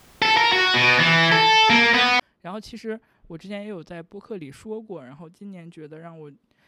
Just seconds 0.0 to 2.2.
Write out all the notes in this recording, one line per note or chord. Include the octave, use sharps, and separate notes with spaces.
A4
A#4
F#4
B2
E3
A4
A#3
B3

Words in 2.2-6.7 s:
然后其实我之前也有在播客里说过，然后今年觉得让我